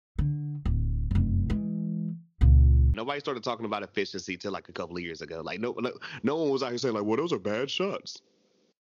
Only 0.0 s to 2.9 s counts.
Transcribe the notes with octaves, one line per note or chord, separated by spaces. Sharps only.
D3
D1
F1 F#2
E3 G#3
C#2 A#2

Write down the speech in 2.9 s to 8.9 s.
nobody started talking about efficiency till like a couple of years ago. Like no, no, no one was out here saying like, "Well, those are bad shots."